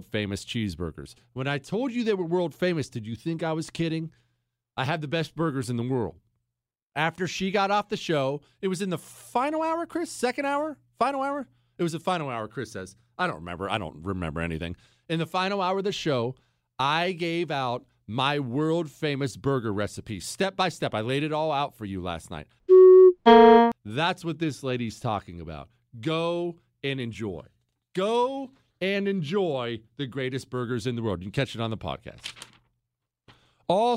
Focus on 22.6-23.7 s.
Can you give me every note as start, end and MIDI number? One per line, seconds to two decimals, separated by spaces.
22.69 23.08 66
23.27 23.69 58
23.27 23.56 69